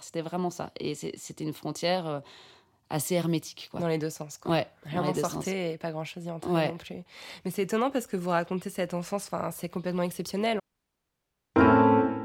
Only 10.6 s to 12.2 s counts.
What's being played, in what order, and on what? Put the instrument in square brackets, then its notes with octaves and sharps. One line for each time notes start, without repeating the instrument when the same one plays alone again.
[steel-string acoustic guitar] A2 A3 A4 [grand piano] C4 C#4 [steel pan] E4 A#4